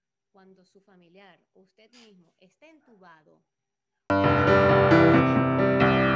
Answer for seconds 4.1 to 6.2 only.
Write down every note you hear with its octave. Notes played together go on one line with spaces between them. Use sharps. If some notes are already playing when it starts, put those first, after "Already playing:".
Already playing: G2
F1
G3
F1
E3
C3
C3
G3
C2